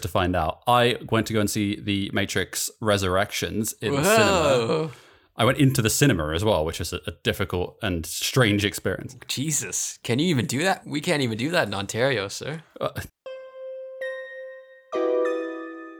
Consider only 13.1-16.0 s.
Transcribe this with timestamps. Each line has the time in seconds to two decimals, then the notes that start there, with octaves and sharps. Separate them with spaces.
13.26 C5
14.01 C5 A#6
14.92 E4 F#4 G4 B4 D#5 D6
15.25 D#6 A6